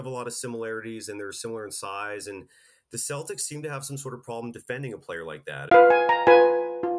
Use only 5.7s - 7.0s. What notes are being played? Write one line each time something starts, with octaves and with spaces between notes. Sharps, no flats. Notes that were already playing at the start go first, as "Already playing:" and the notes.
F4 B4 F5
G#5
A#5
F4 B4 G#5
F4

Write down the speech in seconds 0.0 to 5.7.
have a lot of similarities, and they're similar in size. And the Celtics seem to have some sort of problem defending a player like that.